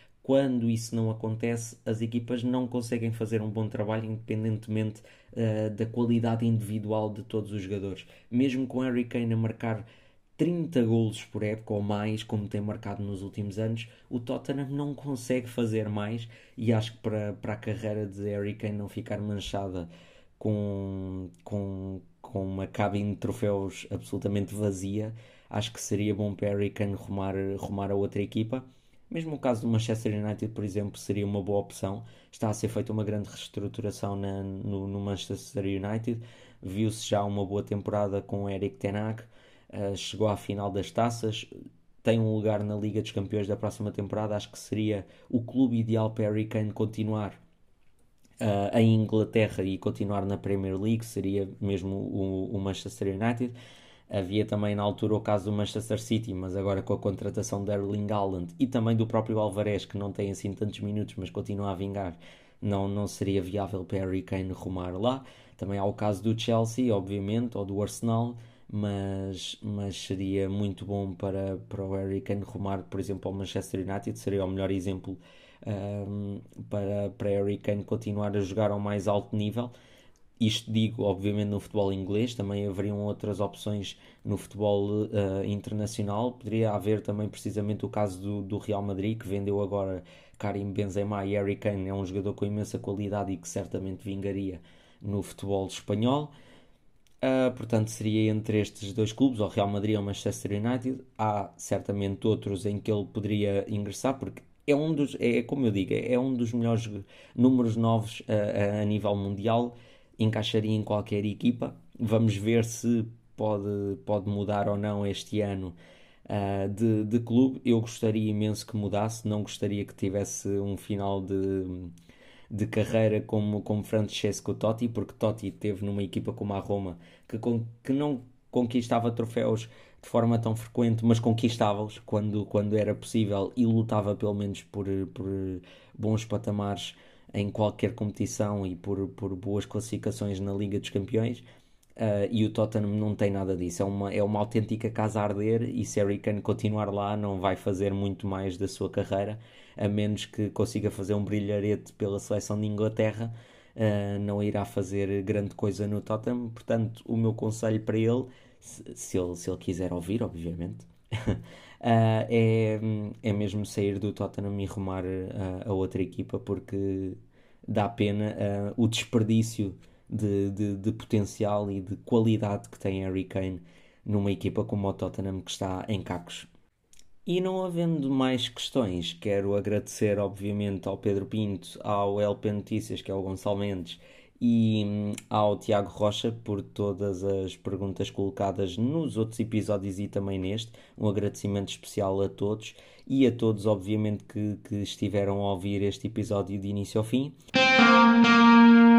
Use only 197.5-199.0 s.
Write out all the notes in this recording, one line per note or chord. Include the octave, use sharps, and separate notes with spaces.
C4
A#3
A#3